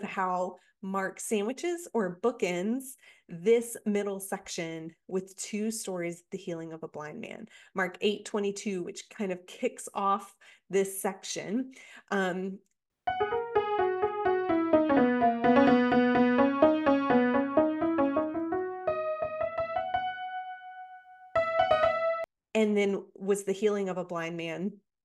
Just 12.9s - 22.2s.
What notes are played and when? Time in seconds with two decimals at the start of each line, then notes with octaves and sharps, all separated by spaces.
13.07 F#5
13.20 G#4
13.31 A#4
13.55 G#4
13.78 F#4
14.02 G#4
14.25 F#4
14.49 E4
14.73 D#4
14.89 C#4
14.97 B3
15.21 A#3
15.44 B3
15.56 C#4
15.67 B3
15.92 B3
16.15 B3
16.38 C#4
16.62 D#4
16.86 C#4
17.10 B3
17.34 C#4
17.57 D#4
17.81 E4
17.98 C#4
18.16 D#4
18.34 E4
18.52 F#4
18.87 D#5
19.22 D#5
19.41 E5
19.58 E5
19.76 F#5
19.94 F#5
21.35 E5
21.59 F#5
21.71 D#5
21.83 E5